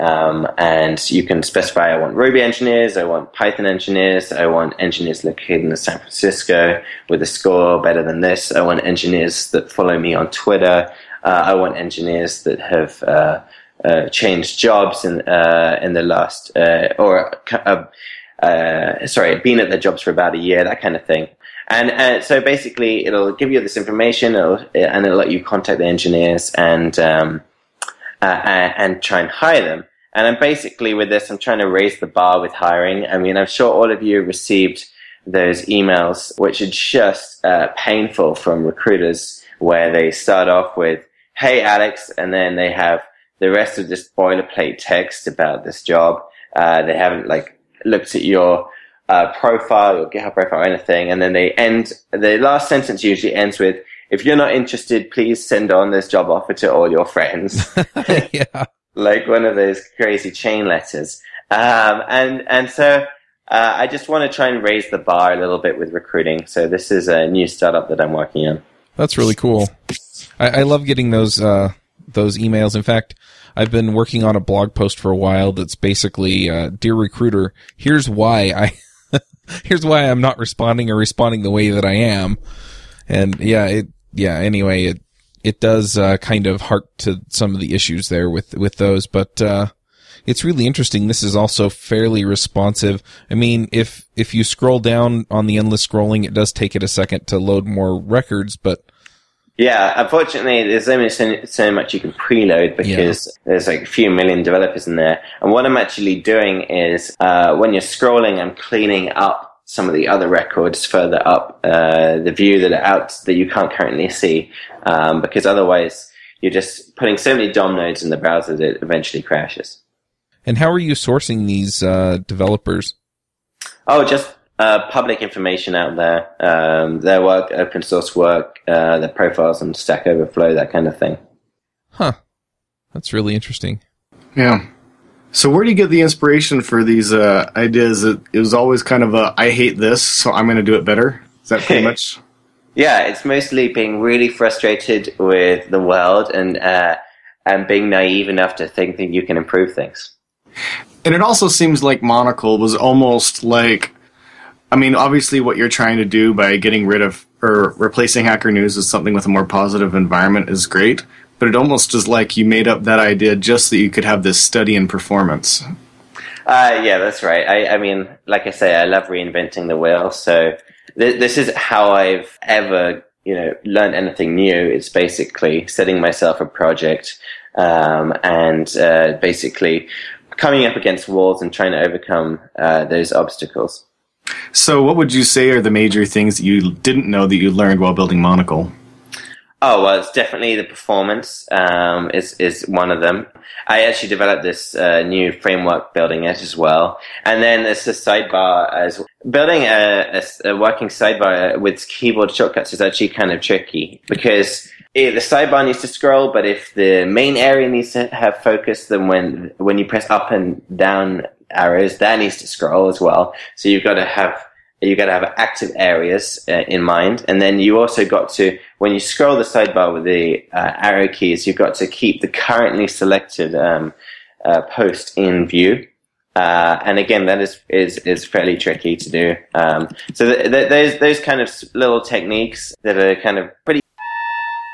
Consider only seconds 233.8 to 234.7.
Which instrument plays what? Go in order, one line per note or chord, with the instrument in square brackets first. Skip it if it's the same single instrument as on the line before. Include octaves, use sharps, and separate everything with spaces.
[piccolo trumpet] A5 [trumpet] A#5